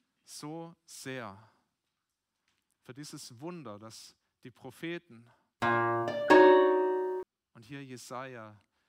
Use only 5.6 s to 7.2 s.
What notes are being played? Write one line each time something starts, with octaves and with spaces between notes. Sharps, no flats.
A#2
D5
D#4 F#4 C#5 D5